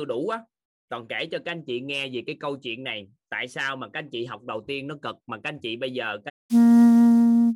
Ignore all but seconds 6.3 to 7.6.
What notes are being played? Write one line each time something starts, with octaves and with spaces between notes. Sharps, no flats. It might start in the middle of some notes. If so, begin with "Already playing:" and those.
A#3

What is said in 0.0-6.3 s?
đủ á. Còn kể cho các anh chị nghe về cái câu chuyện này, tại sao mà các anh chị học đầu tiên nó cực, mà các anh chị bây giờ, các